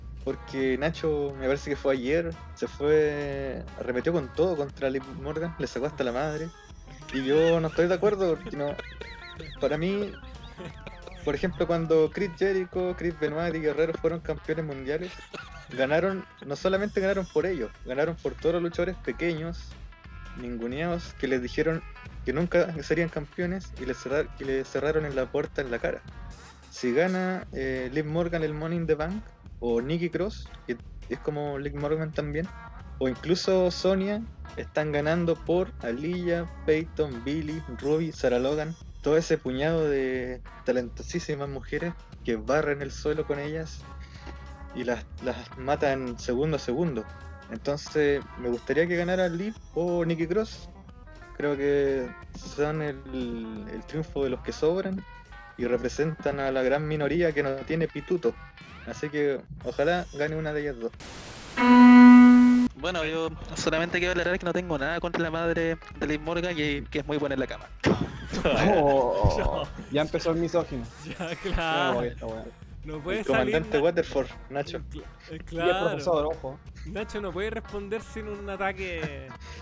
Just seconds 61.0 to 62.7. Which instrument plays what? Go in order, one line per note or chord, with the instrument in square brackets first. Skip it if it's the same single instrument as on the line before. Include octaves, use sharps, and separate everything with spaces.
[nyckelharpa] B3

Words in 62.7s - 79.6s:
Bueno, yo solamente quiero aclarar que no tengo nada contra la madre de Liv Morgan y que es muy buena en la cama. Oh, ya empezó el misógino. Ya, claro. voy, El salir. comandante Na- Waterford, Nacho. Cl- eh, Y el Claro. profesor, ojo. Nacho no puede responder sin un ataque